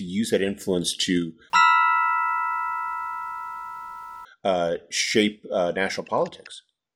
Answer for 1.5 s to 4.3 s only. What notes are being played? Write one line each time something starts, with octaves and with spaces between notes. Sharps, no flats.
A#5 B5 E6 F6 B6 E7